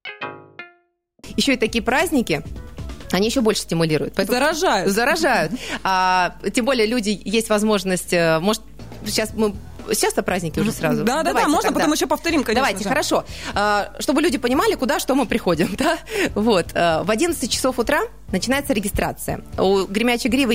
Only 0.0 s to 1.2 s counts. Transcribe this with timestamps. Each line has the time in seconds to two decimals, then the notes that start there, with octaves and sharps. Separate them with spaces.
0.05 G#4 C5 F#5
0.21 G#1 C#3 C4 C5 D#5
0.59 F4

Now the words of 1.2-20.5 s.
еще и такие праздники они еще больше стимулируют. Поэтому заражают. Заражают. А, тем более люди есть возможность, э, может, сейчас мы сейчас-то праздники уже сразу. Да, да, да, можно тогда. потом еще повторим, конечно. Давайте, же. хорошо. А, чтобы люди понимали, куда, что мы приходим. Да? Вот. Э, в 11 часов утра начинается регистрация. У Гремячей Гривы